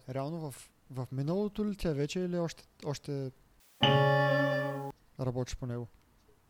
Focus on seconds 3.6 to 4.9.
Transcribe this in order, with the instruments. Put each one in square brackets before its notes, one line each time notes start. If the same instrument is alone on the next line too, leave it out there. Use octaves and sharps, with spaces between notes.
[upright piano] C#3 G#5 F#7 [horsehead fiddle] C#4 [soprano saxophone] D5